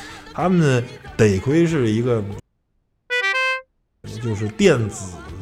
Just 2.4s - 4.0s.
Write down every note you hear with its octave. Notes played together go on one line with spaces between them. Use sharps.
B4
G4
C5